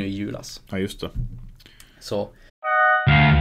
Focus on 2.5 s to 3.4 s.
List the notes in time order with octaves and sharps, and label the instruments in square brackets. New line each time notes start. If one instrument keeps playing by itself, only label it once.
[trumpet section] D#5 F#5
[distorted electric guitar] D2 [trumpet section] F5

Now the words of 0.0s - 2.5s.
nu i julas. Ja just det. Så,